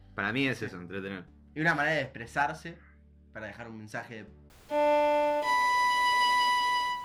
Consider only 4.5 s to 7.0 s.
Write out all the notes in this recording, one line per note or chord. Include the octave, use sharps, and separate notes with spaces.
D4
B5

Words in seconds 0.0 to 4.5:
para mí es eso, entretener. Y una manera de expresarse para dejar un mensaje,